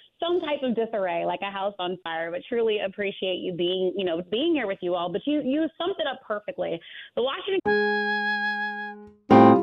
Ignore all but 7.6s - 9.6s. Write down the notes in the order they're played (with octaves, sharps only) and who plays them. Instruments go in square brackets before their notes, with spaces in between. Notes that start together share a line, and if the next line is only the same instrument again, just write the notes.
[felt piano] G#3 [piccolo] G#5
[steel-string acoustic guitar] A2 [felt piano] G3 F4 [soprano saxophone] C4 [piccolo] D#6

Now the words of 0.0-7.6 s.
some type of disarray, like a house on fire. But truly appreciate you being, you know, being here with you all. But you you summed it up perfectly. The Washington